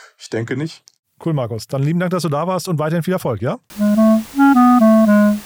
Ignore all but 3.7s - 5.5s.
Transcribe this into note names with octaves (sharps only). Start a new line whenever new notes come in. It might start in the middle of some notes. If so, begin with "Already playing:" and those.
G#3
A3
C#4
B3
A3
G#3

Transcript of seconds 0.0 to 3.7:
Ich denke nicht. Cool, Markus. Dann lieben Dank, dass du da warst und weiterhin viel Erfolg, ja?